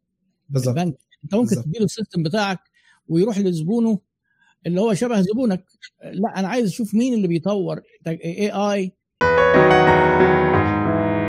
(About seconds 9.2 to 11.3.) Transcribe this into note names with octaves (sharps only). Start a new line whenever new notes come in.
E2 B4
C#5
D#3 F#3 D#5
F#5
E2 A#5
D#3 F#3
G#2
E3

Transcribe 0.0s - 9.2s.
بالظبط. البنك انت ممكن. تديله ال system بتاعك ويروح لزبونه اللي هو شبه زبونك. لا أنا عايز أشوف مين اللي بيطور AI